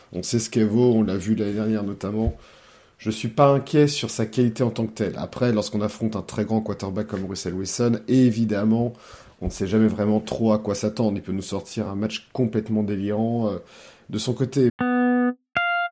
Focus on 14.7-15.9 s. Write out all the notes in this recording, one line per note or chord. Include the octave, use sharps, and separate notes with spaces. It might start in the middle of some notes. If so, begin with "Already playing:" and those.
B3
F5